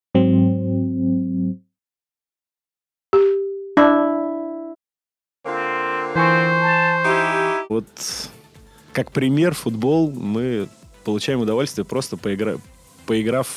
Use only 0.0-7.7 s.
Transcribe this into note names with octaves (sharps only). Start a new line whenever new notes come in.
G#2 F#3 C4
G4
D4 E4
D3 A#3 C4 F4
E3 C4 C5 G#5 C#6
A5
D#4 E4 G4